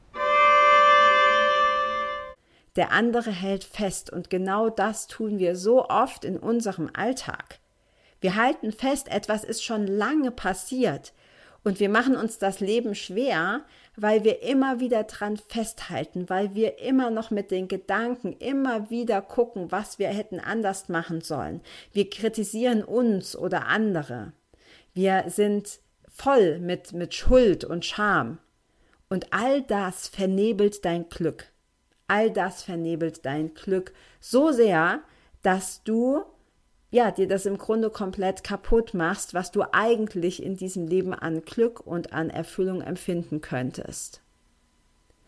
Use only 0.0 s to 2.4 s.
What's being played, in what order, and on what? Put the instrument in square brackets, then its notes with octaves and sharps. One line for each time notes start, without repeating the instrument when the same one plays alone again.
[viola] C5 D5